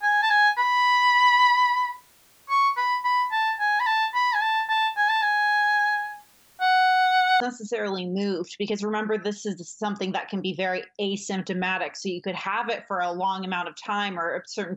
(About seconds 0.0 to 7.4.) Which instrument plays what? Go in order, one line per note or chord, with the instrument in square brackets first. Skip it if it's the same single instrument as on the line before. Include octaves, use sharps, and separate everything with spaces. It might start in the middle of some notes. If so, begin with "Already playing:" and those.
[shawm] G#5
A5
G#5
B5
C#6
B5
B5
A5
G#5
B5
A5
B5
G#5
A5
A5
G#5
A5
G#5
F#5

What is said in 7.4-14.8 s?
necessarily moved because remember, this is something that can be very asymptomatic. So you could have it for a long amount of time or a certain